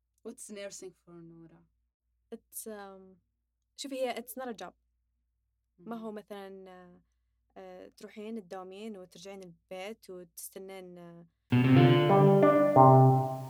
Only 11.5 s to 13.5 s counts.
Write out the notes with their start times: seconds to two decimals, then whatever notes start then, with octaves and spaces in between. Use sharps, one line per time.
11.52 B2
11.64 C3
11.76 D3 F4
12.10 G3
12.43 D4
12.76 C3